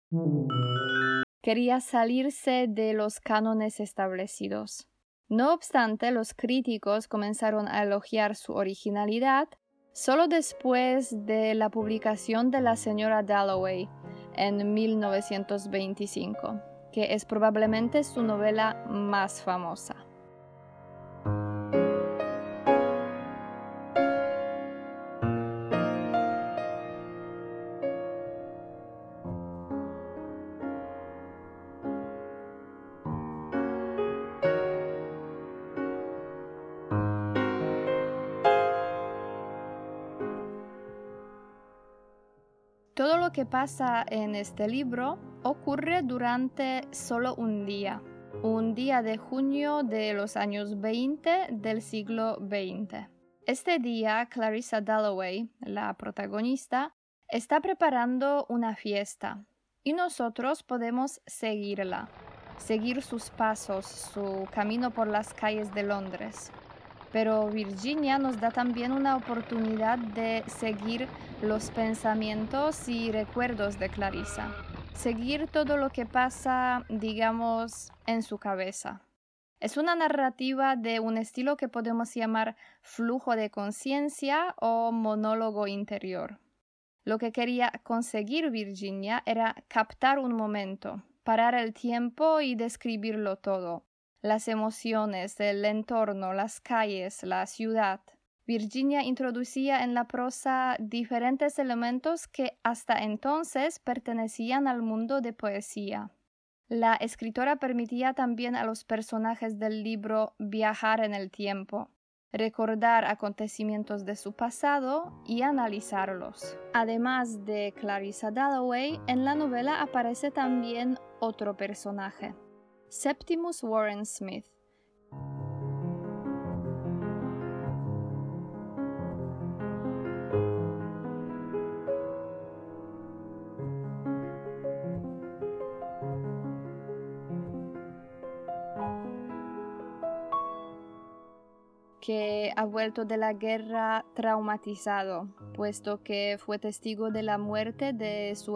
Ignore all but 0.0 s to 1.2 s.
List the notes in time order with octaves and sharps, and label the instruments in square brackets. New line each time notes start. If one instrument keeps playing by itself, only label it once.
[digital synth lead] E3
D3
C3
[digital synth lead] B2 [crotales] E6
[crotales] E6
[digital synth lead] C3 [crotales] F#6
[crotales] F#6
G6
A6